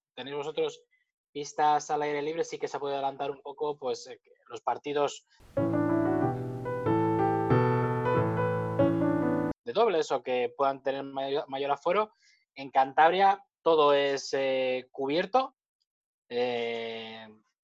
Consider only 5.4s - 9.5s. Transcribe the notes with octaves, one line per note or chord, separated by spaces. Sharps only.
A2 E3 C#4
D4
E4
F#4
B2 G4
B4
A2 E3 A4
G4
B2 A4
A4
B4
A2 E3 A4
B4
A2 E3 C#4
D4
B3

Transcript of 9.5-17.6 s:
de dobles o que puedan tener mayor, mayor aforo. En Cantabria todo es cubierto. Eh,